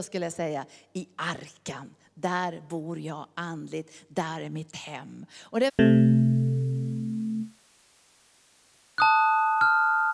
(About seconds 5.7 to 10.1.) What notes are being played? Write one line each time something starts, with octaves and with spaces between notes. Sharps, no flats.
C3 A3
A5 D#6 F#6
F6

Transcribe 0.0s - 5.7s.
skulle jag säga i arkan. Där bor jag andligt, där är mitt hem. Och det är